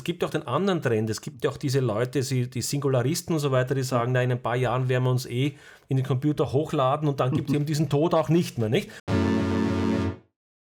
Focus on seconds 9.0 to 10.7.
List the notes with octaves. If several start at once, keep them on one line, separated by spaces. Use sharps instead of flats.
F#2 A2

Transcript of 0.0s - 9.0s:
Es gibt ja auch den anderen Trend. Es gibt ja auch diese Leute, die Singularisten und so weiter, die sagen, na, in ein paar Jahren werden wir uns eh in den Computer hochladen und dann gibt es eben diesen Tod auch nicht mehr, nicht?